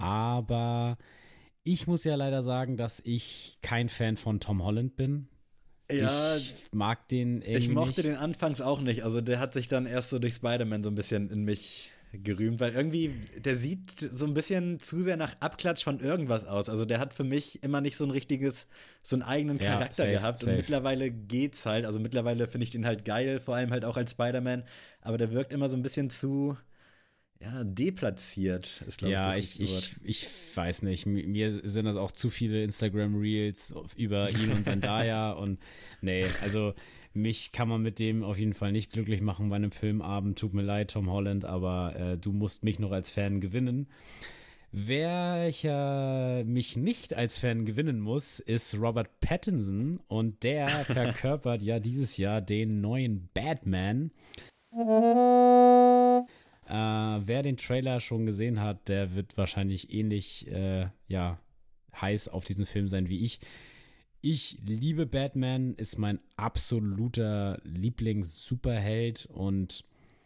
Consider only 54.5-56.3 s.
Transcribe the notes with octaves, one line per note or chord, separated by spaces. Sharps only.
A#3
A3
A#3
B3